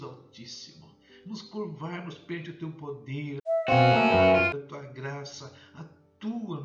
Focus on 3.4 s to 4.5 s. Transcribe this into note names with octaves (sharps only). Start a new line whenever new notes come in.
E5
B2 C4 C#4 F#4 F5
A3 A#3 E5
F#2 B4 E5 G5
F4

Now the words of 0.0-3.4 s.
Altíssimo nos curvarmos perante o teu poder,